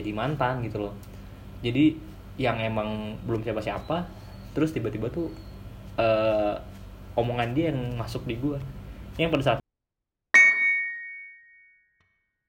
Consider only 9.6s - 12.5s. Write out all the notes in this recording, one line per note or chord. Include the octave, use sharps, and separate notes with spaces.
A#6 C#7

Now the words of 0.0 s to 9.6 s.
jadi mantan gitu loh. Jadi yang emang belum siapa-siapa terus tiba-tiba tuh eh, omongan dia yang masuk di gua. Yang pada saat